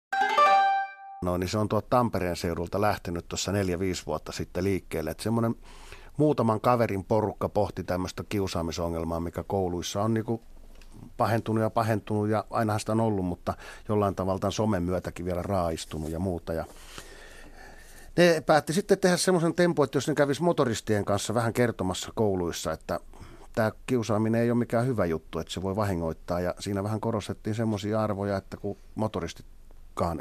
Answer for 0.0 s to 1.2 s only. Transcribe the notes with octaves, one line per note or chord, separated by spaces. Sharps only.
G5
G#4
A4
D5
G5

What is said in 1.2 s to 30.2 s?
noin, niin se on tuolta Tampereen seudulta lähtenyt tuossa neljä-viisi vuotta sitten liikkeelle. Että semmoinen muutaman kaverin porukka pohti tämmöistä kiusaamisongelmaa, mikä kouluissa on niin pahentunut ja pahentunut ja ainahan sitä on ollut, mutta jollain tavalla tämän somen myötäkin vielä raaistunut ja muuta. Ja ne päätti sitten tehdä semmoisen tempun, että jos ne kävisi motoristien kanssa vähän kertomassa kouluissa, että tämä kiusaaminen ei ole mikään hyvä juttu, että se voi vahingoittaa. Ja siinä vähän korostettiin semmoisia arvoja, että kun motoristitkaan